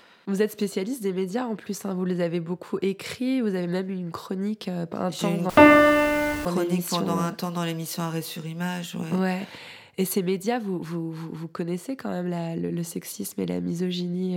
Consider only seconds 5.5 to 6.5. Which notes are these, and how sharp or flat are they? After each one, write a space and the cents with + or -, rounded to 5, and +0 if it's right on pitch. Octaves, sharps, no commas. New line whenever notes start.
D4 +15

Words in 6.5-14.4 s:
chronique pendant un temps dans l'émission Arrêt sur Image. Ouais. ouais. Et ces médias, vous, vous, vous, connaissez quand même la, le, sexisme et la misogynie